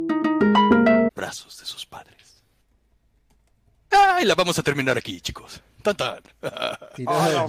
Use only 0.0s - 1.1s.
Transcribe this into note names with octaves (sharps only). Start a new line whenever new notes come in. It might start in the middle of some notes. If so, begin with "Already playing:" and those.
Already playing: E3
D#4
D#4
G#3 A#4
B5
A#3 A#4
E5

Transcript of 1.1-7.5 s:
brazos de sus padres. ¡Ay! La vamos a terminar aquí, chicos. Tan tan. Tirada,